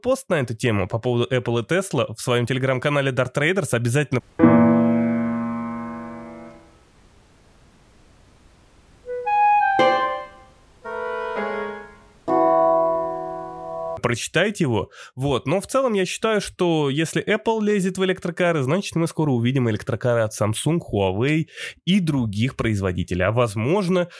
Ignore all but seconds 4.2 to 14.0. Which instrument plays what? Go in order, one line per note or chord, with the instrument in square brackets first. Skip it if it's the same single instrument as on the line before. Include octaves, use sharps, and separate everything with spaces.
[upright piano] A#2 E3
[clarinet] B4
G#5
G5
[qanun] C5 D5
[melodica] A3 A#4 [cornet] B4
[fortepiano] G#3 G#4 C#5
[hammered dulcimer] E3 F#4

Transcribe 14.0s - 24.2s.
прочитайте его. Вот. Но в целом я считаю, что если Apple лезет в электрокары, значит мы скоро увидим электрокары от Samsung, Huawei и других производителей. А возможно,